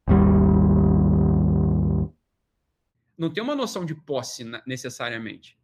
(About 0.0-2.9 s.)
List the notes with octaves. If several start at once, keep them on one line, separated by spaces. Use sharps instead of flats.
G#1 D#2 G3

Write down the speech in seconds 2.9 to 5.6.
não tem uma noção de posse necessariamente.